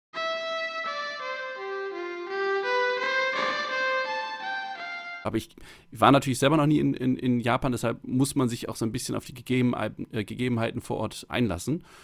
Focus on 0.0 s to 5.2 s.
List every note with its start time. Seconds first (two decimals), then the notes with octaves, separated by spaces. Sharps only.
0.14 E5
0.86 D5
1.21 C5
1.58 G4
1.93 F4
2.29 G4
2.65 B4
2.99 C5
3.35 D5
3.70 C5
4.07 A5
4.42 G5
4.77 F5